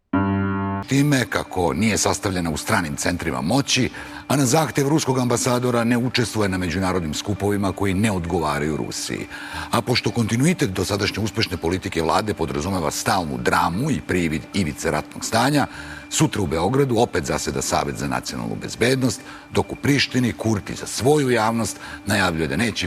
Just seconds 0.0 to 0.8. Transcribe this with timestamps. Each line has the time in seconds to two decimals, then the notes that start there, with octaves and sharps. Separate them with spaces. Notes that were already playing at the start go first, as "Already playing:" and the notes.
0.13 G2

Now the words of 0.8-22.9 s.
time kako nije sastavljena u stranim centrima moći, a na zahtev ruskog ambasadora ne učestvuje na međunarodnim skupovima koji ne odgovaraju Rusiji. A pošto kontinuitet dosadašnje uspešne politike vlade podrazumeva stalnu dramu i privid ivice ratnog stanja, sutra u Beogradu opet zaseda Savet za nacionalnu bezbednost, dok u Prištini Kurti za svoju javnost najavljuje da neće